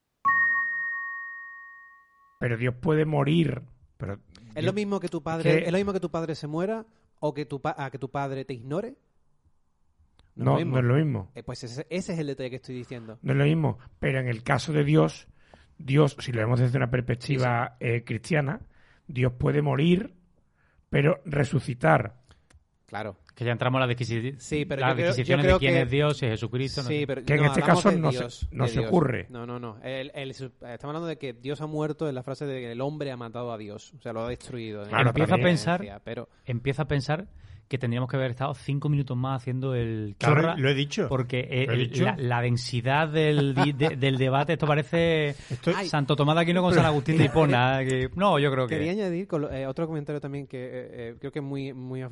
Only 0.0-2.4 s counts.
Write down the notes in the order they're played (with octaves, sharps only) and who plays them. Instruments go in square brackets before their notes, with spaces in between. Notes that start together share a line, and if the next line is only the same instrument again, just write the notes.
[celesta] C#6 A#6